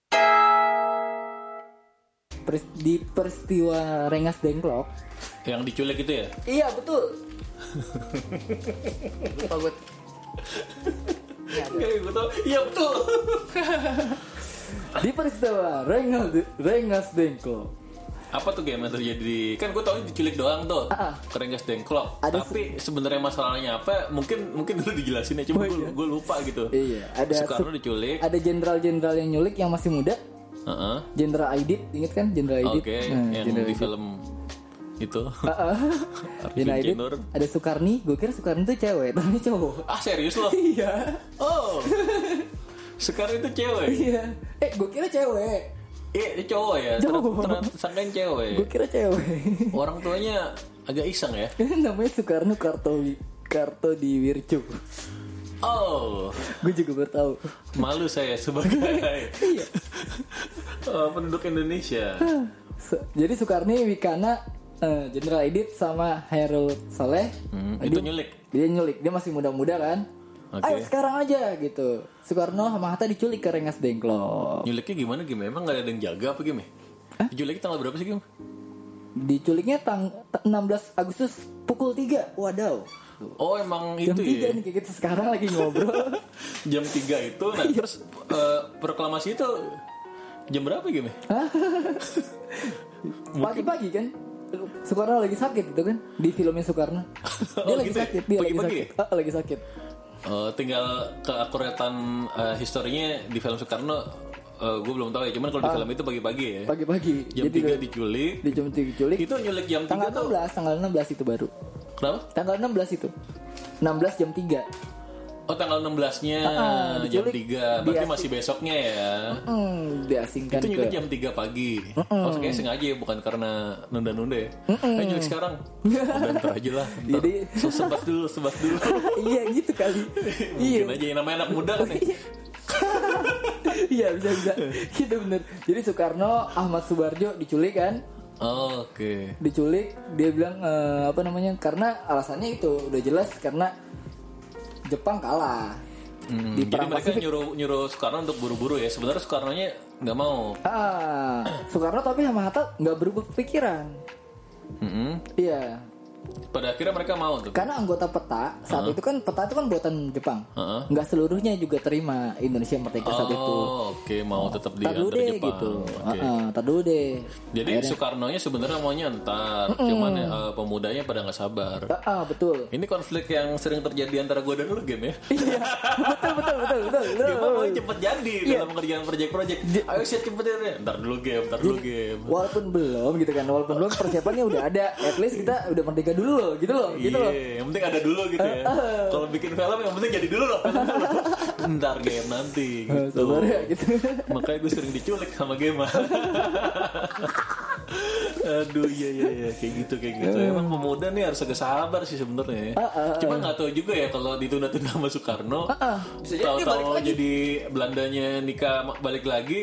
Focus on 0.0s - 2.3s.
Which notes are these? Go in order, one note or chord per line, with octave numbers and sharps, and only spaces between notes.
A#3 G#4 E5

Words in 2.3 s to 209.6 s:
pers- di peristiwa Rengas Dengklok yang diculik itu ya. iya betul lupa gue Iya, betul. Iya betul. di peristiwa Rengas Rengas Dengklok Apa tuh game yang terjadi di kan gue tau diculik doang tuh Ah, ah. Kerengas Dengklok Ada tapi sebenarnya masalahnya apa mungkin mungkin dulu dijelasin ya cuma Oh, gue, iya. gue lupa gitu iya ada Soekarno su- diculik ada jenderal-jenderal yang nyulik yang masih muda Heeh. Jenderal Aidit inget kan Jenderal Aidit oke Nah, yang Jenderal di Aidit. film itu. Arifin Jenderal Aidit Kinur. ada Soekarni. Gue kira Soekarni itu cewek tapi cowok. Ah serius loh iya. Oh. Sekarang itu cewek? Iya. Eh gue kira cewek. Iya ini cowok ya? Cowok. sangkain cewek. Gue kira cewek. Orang tuanya agak iseng ya? Namanya Soekarno Karto Karto di Wircu. Oh. Gue juga baru tahu. Malu saya sebagai iya. Eh, penduduk Indonesia. Jadi Soekarni Wikana eh, Jenderal Aidit sama Hairul Saleh. Hmm, itu nyulik? dia nyulik. Dia masih muda-muda kan? Oke. ayo sekarang aja gitu. Soekarno sama Hatta diculik ke Rengas Dengklok. Nyuliknya gimana gimana? Emang gak ada yang jaga apa gimana? Diculiknya tanggal berapa sih Gim? diculiknya tang 16 Agustus pukul 3 wadaw. Oh emang jam itu 3 ya? nih kayak kita sekarang lagi ngobrol. Jam 3 itu, nah terus eh, proklamasi itu jam berapa Gim? pagi-pagi kan Soekarno lagi sakit gitu kan? Di filmnya Soekarno. Dia Oh, lagi gitu ya? sakit dia lagi Pagi-pagi sakit. Ah, lagi sakit. Eh, tinggal keakuratan eh, historinya di film Soekarno gue belum tahu ya, cuman kalau di film itu pagi-pagi ya. Pagi-pagi. Jam Ah. Jadi 3 udah- diculik. di jam 3 diculik. Itu nyulik jam 3 tanggal tuh 16 tanggal 16 itu baru. Kenapa? tanggal 16 itu. 16 jam 3 Oh tanggal 16 nya Ah, jam diculik. 3 Berarti masih besoknya ya? Hmm, diasingkan Itu nyulik ke jam 3 pagi. Oh kayaknya sengaja ya Bukan karena nunda-nunda ya? Ayo nyulik sekarang? Udah ntar aja lah ntar. Jadi- So, Sebat dulu Sebat dulu. Iya gitu kali. Iya. Mungkin aja yang namanya anak muda kan ya? Iya bisa bisa. Gitu bener. Jadi Soekarno Ahmad Subarjo diculik kan? Oh, Oke. Diculik dia bilang eh, apa namanya karena alasannya itu udah jelas karena Jepang kalah Hmm, di jadi mereka Pasifik nyuruh nyuruh Soekarno untuk buru-buru ya. Sebenarnya Soekarno-nya nggak mau. ah Soekarno tapi sama Hatta nggak berubah pikiran Mm-mm. iya pada akhirnya mereka mau tuh. Karena anggota peta saat itu kan peta itu kan buatan Jepang. Heeh. Nggak seluruhnya juga terima Indonesia merdeka saat itu. Oh, oke mau tetap di dulu deh Jepang. gitu. Heeh, tar dulu deh. Jadi Soekarno-nya sebenarnya maunya ntar, cuman eh, pemudanya pada nggak sabar. Heeh, betul. Ini konflik yang sering terjadi antara gue dan lu game ya. Iya, betul betul betul betul. betul. Game mau cepet jadi Iya. dalam pengerjaan project-project. Ayo siap cepet ya. Ntar dulu game, ntar dulu game. Walaupun belum gitu kan, walaupun belum persiapannya udah ada. At least kita udah merdeka dulu loh, gitu loh, gitu loh. Iya, yang penting ada dulu gitu ya. Kalau bikin film yang penting jadi dulu loh. Ntar game nanti Eh, gitu. Sabar ya gitu. Makanya gue sering diculik sama game. Aduh iya iya iya kayak gitu kayak gitu. Emang pemuda nih harus agak sabar sih sebenarnya. ya. Cuma nggak tahu juga ya kalau ditunda-tunda sama Soekarno. Bisa jadi dia balik Tahu-tahu lagi. jadi Belandanya nikah balik lagi.